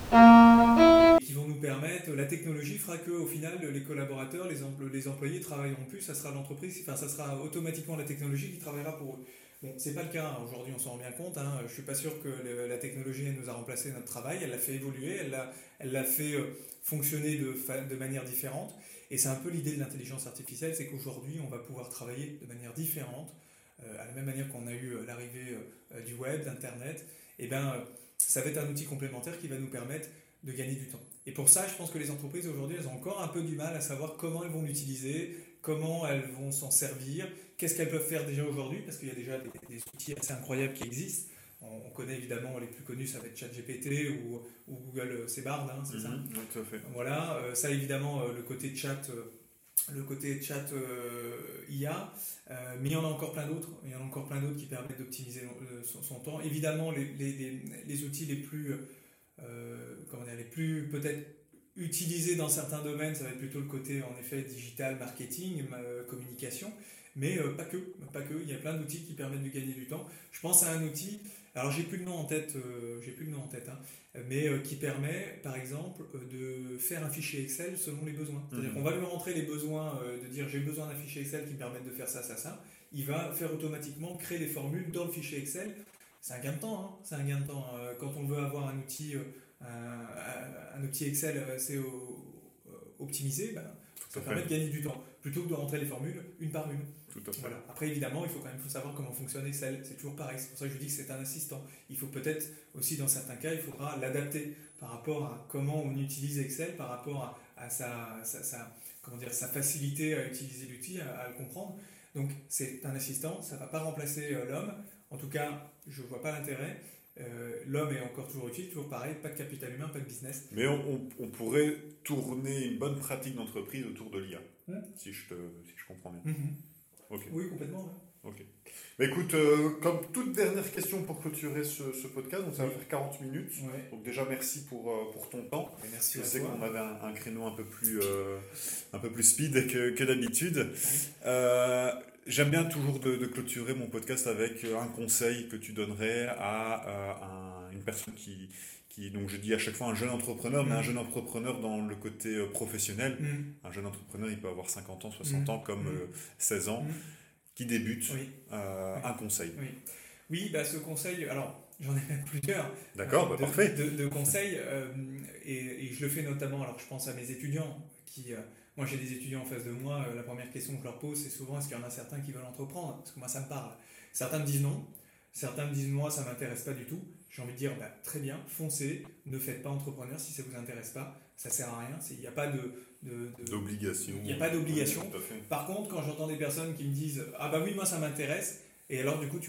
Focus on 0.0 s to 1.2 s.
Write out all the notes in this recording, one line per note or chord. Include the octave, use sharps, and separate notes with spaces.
A#3
E4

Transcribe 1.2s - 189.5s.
qui vont nous permettre, la technologie fera que au final les collaborateurs, les, les employés travailleront plus, ça sera l'entreprise, enfin ça sera automatiquement la technologie qui travaillera pour eux. Bon, c'est pas le cas, hein. aujourd'hui on s'en rend bien compte, hein. je suis pas sûr que la technologie nous a remplacé notre travail, elle l'a fait évoluer, elle l'a, fait euh, fonctionner de, de manière différente, et c'est un peu l'idée de l'intelligence artificielle, c'est qu'aujourd'hui on va pouvoir travailler de manière différente, euh, à la même manière qu'on a eu euh, l'arrivée du web, d'internet, et eh ben, ça va être un outil complémentaire qui va nous permettre de gagner du temps. Et pour ça, je pense que les entreprises aujourd'hui, elles ont encore un peu du mal à savoir comment elles vont l'utiliser, comment elles vont s'en servir, qu'est-ce qu'elles peuvent faire déjà aujourd'hui, parce qu'il y a déjà des, outils assez incroyables qui existent. On, connaît évidemment les plus connus, ça va être ChatGPT ou, ou Google c'est Bard, hein, c'est ça mhm, tout à fait. Voilà, euh, ça évidemment, euh, le côté chat euh, le côté chat IA, mais il y en a encore plein d'autres. Il y en a encore plein d'autres qui permettent d'optimiser son, temps. Évidemment, les, les, les, outils les plus, comment dire, les plus peut-être utilisés dans certains domaines, ça va être plutôt le côté en effet digital, marketing, communication, mais pas que, pas que. Il y a plein d'outils qui permettent de gagner du temps. Je pense à un outil alors j'ai plus le nom en tête, euh, j'ai plus le nom en tête, hein, mais euh, qui permet, par exemple, euh, de faire un fichier Excel selon les besoins. C'est-à-dire mhm. qu'on va lui rentrer les besoins, de dire j'ai besoin d'un fichier Excel qui me permette de faire ça, ça, ça. Il va faire automatiquement créer les formules dans le fichier Excel. C'est un gain de temps, hein. c'est un gain de temps. quand on veut avoir un outil, un, outil Excel assez optimisé, ben, ça permet de gagner du temps, plutôt que de rentrer les formules une par une. Voilà. Après, évidemment, il faut quand même faut savoir comment fonctionne Excel. C'est toujours pareil. C'est pour ça que je dis que c'est un assistant. Il faut peut-être aussi, dans certains cas, il faudra l'adapter par rapport à comment on utilise Excel, par rapport à, sa, sa, comment dire, sa facilité à utiliser l'outil, à, le comprendre. Donc, c'est un assistant. Ça ne va pas remplacer euh, l'homme. En tout cas, je ne vois pas l'intérêt. Euh, l'homme est encore toujours utile, toujours pareil, pas de capital humain, pas de business. Mais on, on, pourrait tourner une bonne pratique d'entreprise autour de l'IA, si, je si je comprends bien. Mhm. Oui, complètement. Ok. Bah, écoute, euh, comme toute dernière question pour clôturer ce, ce podcast, donc ça va faire 40 minutes. Ouais. Donc déjà merci pour, euh, pour ton temps. Et Merci Je sais qu'on avait un, un créneau un peu plus, euh, un peu plus speed que, que d'habitude. J'aime bien toujours de, de clôturer mon podcast avec un conseil que tu donnerais à un- une personne qui, qui, donc je dis à chaque fois un jeune entrepreneur, mais un jeune entrepreneur dans le côté professionnel. Mm. Un jeune entrepreneur, il peut avoir 50 ans, 60 Mhm. ans, comme Mhm. euh, 16 ans. Qui débute. Oui. Euh, Oui. Un conseil. Oui. Oui, bah, ce conseil, alors j'en ai même plusieurs. D'accord, euh, bah, de, parfait. De, de conseils, euh, et, et je le fais notamment, alors je pense à mes étudiants, qui, euh, moi j'ai des étudiants en face de moi, la première question que je leur pose, c'est souvent est-ce qu'il y en a certains qui veulent entreprendre? Parce que moi ça me parle. Certains me disent non, certains me disent moi ça m'intéresse pas du tout. J'ai envie de dire bah, très bien, foncez, ne faites pas entrepreneur si ça vous intéresse pas, ça sert à rien, il n'y a pas de- D'obligation. Il y a pas d'obligation. Par contre, quand j'entends des personnes qui me disent Ah bah oui, moi ça m'intéresse, et alors du coup tu